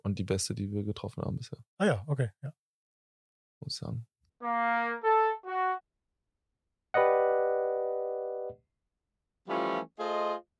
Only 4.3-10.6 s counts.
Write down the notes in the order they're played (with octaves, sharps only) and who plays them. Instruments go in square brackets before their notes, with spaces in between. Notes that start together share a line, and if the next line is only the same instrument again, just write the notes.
[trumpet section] A#3
A4
F#4
[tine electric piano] G4 B4 D5 D#5 F#5
[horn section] E3 F3 G3 A3 C#4 F4
A3 F4 G#4 C5 D#5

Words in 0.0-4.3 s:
und die beste, die wir getroffen haben bisher, Ah ja, okay. Ja. muss ich sagen.